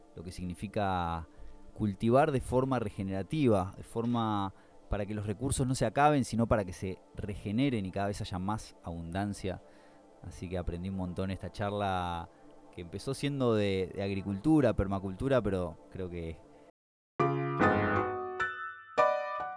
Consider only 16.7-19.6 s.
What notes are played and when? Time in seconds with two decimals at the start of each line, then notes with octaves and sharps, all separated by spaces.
17.20 C#3 F4 D6
17.60 G1 F2 G#2 F#5 D#6 A6
17.96 F#4
18.40 E6 F#6 A6
18.98 D5 D#5 F#5 B5 D6
19.40 F#5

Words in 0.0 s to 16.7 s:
lo que significa cultivar de forma regenerativa, de forma para que los recursos no se acaben, sino para que se regeneren y cada vez haya más abundancia. Así que aprendí un montón esta charla que empezó siendo de, de agricultura, permacultura, pero creo que